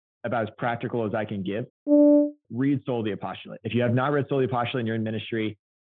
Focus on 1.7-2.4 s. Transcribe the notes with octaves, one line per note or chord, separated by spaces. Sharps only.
D4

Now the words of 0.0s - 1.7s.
about as practical as I can give.